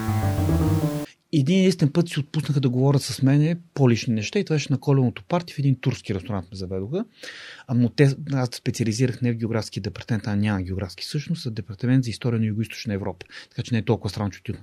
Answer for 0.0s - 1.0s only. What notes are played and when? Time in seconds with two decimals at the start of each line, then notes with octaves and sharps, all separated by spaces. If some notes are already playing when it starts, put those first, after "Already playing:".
Already playing: A2
0.08 G#2
0.22 G2 D3
0.38 F#2 D#3
0.49 E2 E3
0.61 D#3
0.67 G2
0.82 D3